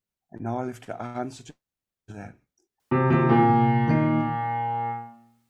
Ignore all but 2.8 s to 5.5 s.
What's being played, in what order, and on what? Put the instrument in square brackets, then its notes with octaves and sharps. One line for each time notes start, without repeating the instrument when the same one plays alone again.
[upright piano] C3
[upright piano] C3 [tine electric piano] D#3 A#3 F4
[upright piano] A#2
[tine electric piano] C3
D#3 A#3 D#4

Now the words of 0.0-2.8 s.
And now I have to answer to that.